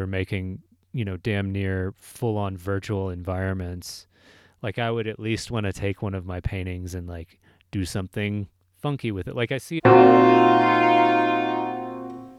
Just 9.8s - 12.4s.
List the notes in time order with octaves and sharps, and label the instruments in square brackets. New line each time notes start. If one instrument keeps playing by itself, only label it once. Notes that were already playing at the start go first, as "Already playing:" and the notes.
[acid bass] A#2 [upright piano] C4 F#4 [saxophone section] D#4 F4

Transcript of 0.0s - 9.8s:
are making you know damn near full on virtual environments. Like i would at least want to take one of my paintings and like do something funky with it. Like i see